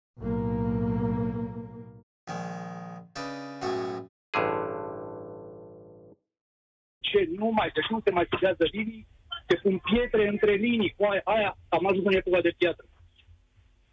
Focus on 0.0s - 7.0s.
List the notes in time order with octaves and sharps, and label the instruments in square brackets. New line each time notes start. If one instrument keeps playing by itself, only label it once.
[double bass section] B1 A2 A#3
[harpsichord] A#1 D#3 G#3
C#3 D4 D#4 B4
B1 F#2 A2 G#3 F#4 C#6
[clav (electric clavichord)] A1 G2 D3 G#4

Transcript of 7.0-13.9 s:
Ce? Nu mai. Deci nu se mai fidează linii, se pun pietre între linii. Cu aia, aia am ajuns în epoca de piatră.